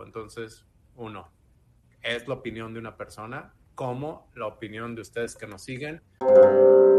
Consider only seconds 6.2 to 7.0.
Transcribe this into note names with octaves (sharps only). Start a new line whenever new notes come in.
C3
G#2
G2
C3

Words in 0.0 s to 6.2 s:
Entonces, uno, es la opinión de una persona, como la opinión de ustedes que nos siguen,